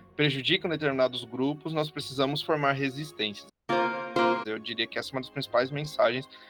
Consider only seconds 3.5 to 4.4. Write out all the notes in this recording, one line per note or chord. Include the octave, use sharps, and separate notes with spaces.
A#3 F4 C5
A#3 F4 C5